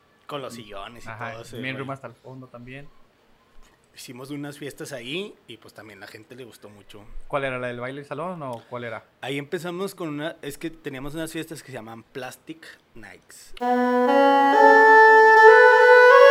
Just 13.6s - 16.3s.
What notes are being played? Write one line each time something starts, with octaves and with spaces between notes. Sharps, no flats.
B3
C#4
A4
A4
B4
A4
B4
C#5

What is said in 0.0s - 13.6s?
con los sillones y ajá, todo eso. main room hasta el fondo también. Hicimos unas fiestas ahí y pues también la gente le gustó mucho. ¿Cuál era la del baile salón o cuál era? Ahí empezamos con una, es que teníamos unas fiestas que se llaman Plastic Nights.